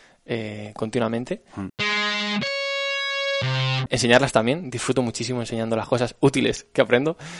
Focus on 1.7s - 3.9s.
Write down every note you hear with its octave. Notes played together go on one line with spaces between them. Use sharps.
G#3
C#5
C3